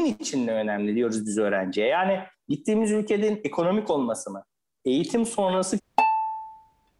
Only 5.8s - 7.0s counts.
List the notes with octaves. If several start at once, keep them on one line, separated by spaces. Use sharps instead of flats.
A5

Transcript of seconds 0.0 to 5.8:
için ne önemli diyoruz biz öğrenciye. Yani gittiğimiz ülkenin ekonomik olması mı? Eğitim sonrası